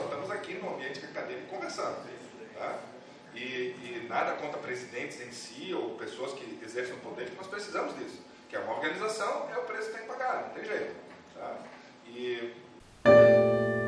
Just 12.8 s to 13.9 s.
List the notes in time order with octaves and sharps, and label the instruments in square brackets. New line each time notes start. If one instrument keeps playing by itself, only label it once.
[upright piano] A#2 A3 C4 G4 [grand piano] D5